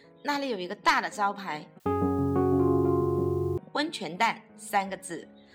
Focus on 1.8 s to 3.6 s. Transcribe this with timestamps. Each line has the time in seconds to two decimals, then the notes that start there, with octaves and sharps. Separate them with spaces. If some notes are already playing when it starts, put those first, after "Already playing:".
1.86 F#2 G#4
2.02 F#2
2.19 C#3
2.35 F#2 F#4
2.52 C#3
2.60 F4
2.68 C#3
2.84 F#2 F4
3.01 F#2
3.18 F#2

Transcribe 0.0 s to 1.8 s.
那里有一个大的招牌